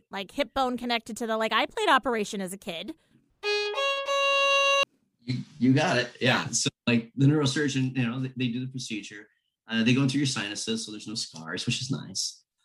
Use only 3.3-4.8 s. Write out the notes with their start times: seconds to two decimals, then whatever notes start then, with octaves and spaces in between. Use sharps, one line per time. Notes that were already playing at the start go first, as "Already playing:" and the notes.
3.44 G#4
3.75 C#5
4.07 C#5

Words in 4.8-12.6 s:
You, you got it. Yeah. So like the neurosurgeon, you know, they, they do the procedure. Uh, they go into your sinuses, so there's no scars, which is nice.